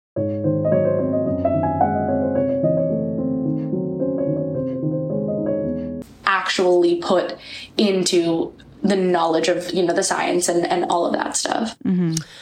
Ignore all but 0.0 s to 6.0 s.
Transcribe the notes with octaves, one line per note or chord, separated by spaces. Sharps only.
G#2 C#5
D#3 C5
D#5
F#3 C#5
C5
C4 C#5
D#5
F#2 D#5
E5
D#3
G#5
G#3 F#5
D#5
C4 C#5
C5
C3 C#5
C#5
E3 D#5
C#5
A3
C4
D#3
F#3
C#4 C5
C#5
D#3
C#5
C3 C5
C5
D#3
C5
G#3 C#5
D#5
D#4
C#5
E2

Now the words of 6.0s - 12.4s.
actually put into the knowledge of you know the science and, and all of that stuff mm-hmm.